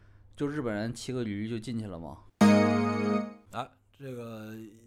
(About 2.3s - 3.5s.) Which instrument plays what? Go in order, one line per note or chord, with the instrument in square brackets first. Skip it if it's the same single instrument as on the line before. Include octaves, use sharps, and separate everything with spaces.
[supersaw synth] G#2 G#3 A#3 D#5 D#6 C#7